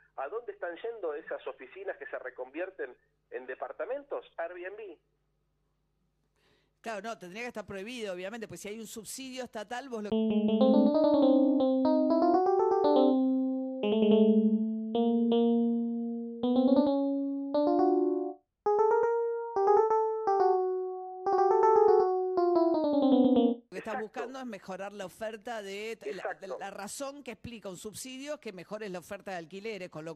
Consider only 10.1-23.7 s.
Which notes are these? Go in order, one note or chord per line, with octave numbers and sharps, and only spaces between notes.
A3
G#3
A3
C4
D4
D4
D#4
D4
C#4
C4
C4
D#4
E4
F4
F#4
G4
A4
G4
D4
C4
G#3
A3
G#3
A3
A#3
A#3
B3
C4
C#4
D4
C#4
D4
F4
F#4
G#4
A4
A#4
A#4
G4
G#4
A4
A4
G4
F#4
G4
F#4
G4
A4
A4
G#4
F#4
F#4
F4
E4
D#4
D4
C#4
C4
B3
B3
A#3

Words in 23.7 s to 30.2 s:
que estás buscando es mejorar la oferta de la, razón que explica un subsidio es que mejores la oferta de alquileres, con lo